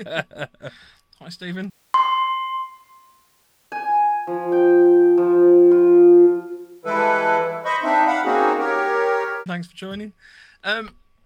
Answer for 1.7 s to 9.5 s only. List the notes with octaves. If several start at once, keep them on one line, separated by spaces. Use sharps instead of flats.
C6
G#5
F3
G5
F3
F4
E3 G3 G#3 E4 A4 B4
C5 D#5 B5 C#6
C4 D4 D#4 E5
F5 F#5 B5
A#3 C4 C#4 D#4 F#4 G#4
G4 A#4 C#5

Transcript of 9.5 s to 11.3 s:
Thanks for joining. Um,